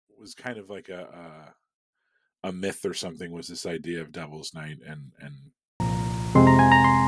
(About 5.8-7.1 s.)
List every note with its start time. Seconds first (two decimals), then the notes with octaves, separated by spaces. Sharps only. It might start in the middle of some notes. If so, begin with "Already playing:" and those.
Already playing: C2 A#2 F3 A#5
6.35 F2 C3 G#3 C4 C6
6.47 A#5
6.59 G#5
6.72 A#5
6.84 C6